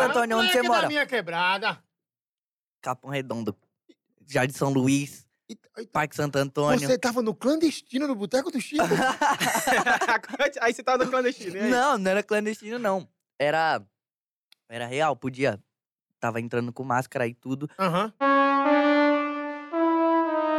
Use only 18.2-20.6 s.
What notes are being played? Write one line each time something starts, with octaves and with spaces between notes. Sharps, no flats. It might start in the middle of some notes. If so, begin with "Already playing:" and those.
Already playing: C#4
D4
E4
D#4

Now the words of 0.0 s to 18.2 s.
Antônio, onde você mora? minha quebrada. Capão Redondo. Jardim São Luís, Parque Santo Antônio. Você tava no clandestino no Boteco do Chico? Aí você tava no clandestino? Não, não era clandestino, não. Era. Era real, podia. Tava entrando com máscara e tudo. Aham.